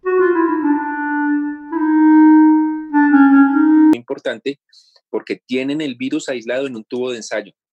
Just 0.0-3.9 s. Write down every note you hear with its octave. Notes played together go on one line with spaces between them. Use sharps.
F#4
F4
E4
D#4
D4
E4
D#4
D4
C#4
C#4
D#4